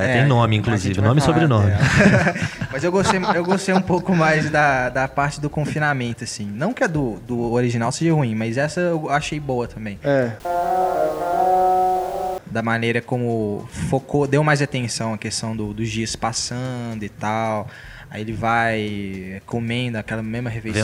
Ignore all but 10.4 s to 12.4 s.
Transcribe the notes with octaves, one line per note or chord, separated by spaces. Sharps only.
F3
F#3
F3
D#3
F3
F#3
F#3
F3
G3
F#3